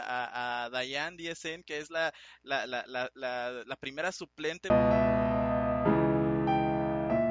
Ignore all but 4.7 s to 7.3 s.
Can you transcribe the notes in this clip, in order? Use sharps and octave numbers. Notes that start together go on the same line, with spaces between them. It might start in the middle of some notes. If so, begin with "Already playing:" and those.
Already playing: C#2 B2 D#5
E5
C#2 C#3 E3
G5
A#2 E5